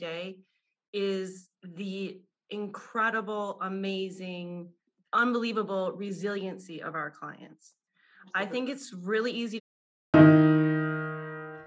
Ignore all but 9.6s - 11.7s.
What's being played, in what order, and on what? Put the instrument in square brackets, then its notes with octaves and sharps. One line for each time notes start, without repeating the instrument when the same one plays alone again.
[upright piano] D#3 D#4 E4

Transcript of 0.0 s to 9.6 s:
day is the incredible, amazing, unbelievable resiliency of our clients. I think it's really easy